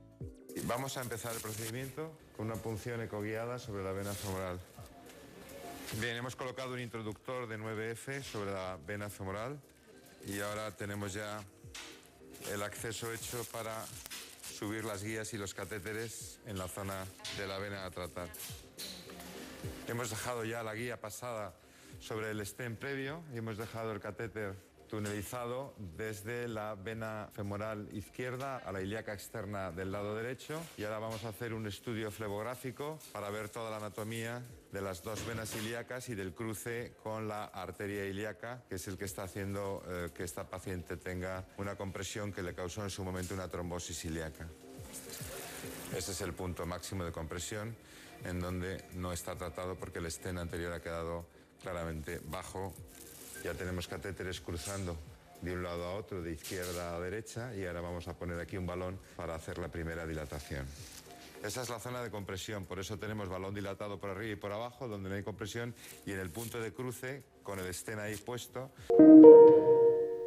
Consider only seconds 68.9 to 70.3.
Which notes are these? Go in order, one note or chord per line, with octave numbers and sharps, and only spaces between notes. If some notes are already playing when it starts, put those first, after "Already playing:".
Already playing: F#4 A#4 F5
D#4
A#4